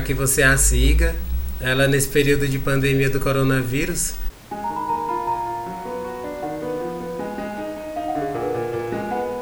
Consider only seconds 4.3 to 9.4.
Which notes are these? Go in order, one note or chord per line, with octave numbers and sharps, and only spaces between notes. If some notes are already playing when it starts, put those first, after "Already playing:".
G#3 G#5
A#5
D#3
B5
A#3 A#5
F4 B5
A#2 A#5
F4
F#3
B3
F#4
D4
D#3 F#5
B3
F3
B3
G#3
G#3
D#4
D#4
D#4 F5
F#5
D3
G#4
A#2 A#4
B4
A#2 A#4
A#2
G#3
B3 F#5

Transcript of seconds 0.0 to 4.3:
que você a siga. Ela nesse período de pandemia do coronavírus,